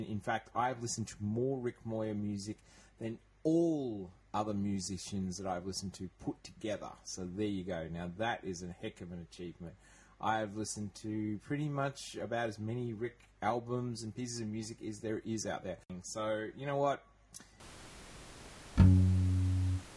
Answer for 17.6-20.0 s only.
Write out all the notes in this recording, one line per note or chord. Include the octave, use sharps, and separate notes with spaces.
F#2 C#4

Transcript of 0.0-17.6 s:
In fact, I've listened to more Rick Moyer music than all other musicians that I've listened to put together. So there you go. Now that is a heck of an achievement. I've listened to pretty much about as many Rick albums and pieces of music as there is out there. So you know what?